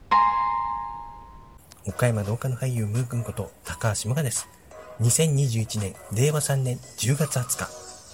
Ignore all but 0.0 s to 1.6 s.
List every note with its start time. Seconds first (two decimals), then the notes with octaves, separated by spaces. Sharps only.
0.11 G#5 A#5 C6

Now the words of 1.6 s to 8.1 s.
岡山同化の俳優ムー君こと高橋無我です。2021年令和3年10月20日。